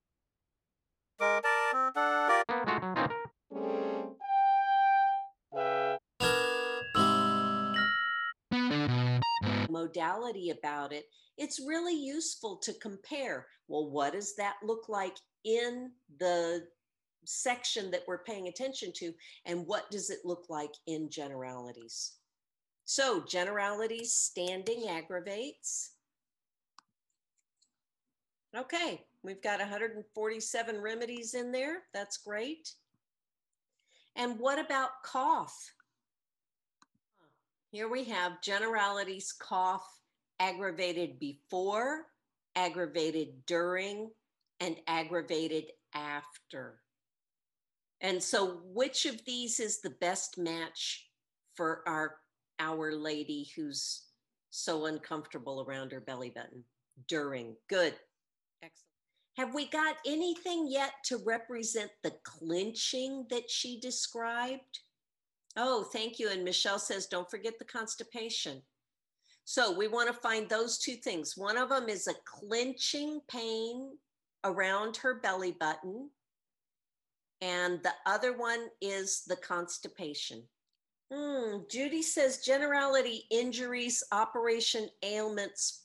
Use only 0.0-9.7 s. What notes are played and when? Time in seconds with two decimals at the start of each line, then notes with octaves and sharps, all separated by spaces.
1.20 G#3 A#4 D6
1.44 A#4 D5 A5
1.73 C4
1.96 D4 A4 F#5
2.29 F4 G4 A#4 D5
2.49 A#3 B3
2.67 G#3 A3 F4 F#4 F5
2.82 F#3
2.96 E3 A#3 C4 C#4 D#4 F4
3.10 A#4
3.51 G3 A3 C4 C#4 G#4 A4
4.23 G5
5.53 C#3 G#4 B4 E5 F5 G5
6.20 B3 D4 A#4 G#6 E7 F7
6.95 G#2 C3 G3 E6 F#7
7.74 F6 A#6 F#7
8.52 B3
8.71 D4 A4
8.88 B2
9.22 A#5
9.42 G#2 B3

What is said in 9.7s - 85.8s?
modality about it, it's really useful to compare. Well, what does that look like in the section that we're paying attention to and what does it look like in generalities. So generalities, standing aggravates. Okay, we've got 147 remedies in there. That's great. And what about cough? Here we have generalities, cough, aggravated before, aggravated during, and aggravated after. And so, which of these is the best match for our our lady who's so uncomfortable around her belly button during? Good, excellent. Have we got anything yet to represent the clinching that she described? Oh, thank you. And Michelle says, don't forget the constipation. So we want to find those two things. One of them is a clinching pain around her belly button and the other one is the constipation. Hmm, Judy says generality injuries, operation ailments